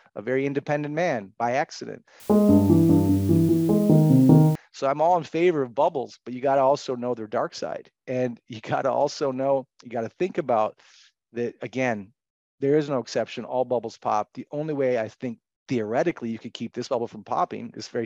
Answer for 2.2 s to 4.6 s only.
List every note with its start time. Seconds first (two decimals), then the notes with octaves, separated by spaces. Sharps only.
2.30 G#3
2.49 G2
2.69 E3
2.89 G2
3.09 G2
3.29 E3
3.49 E3
3.69 G#3
3.89 D#3
4.10 C3
4.29 D#3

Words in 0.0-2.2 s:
a very independent man by accident.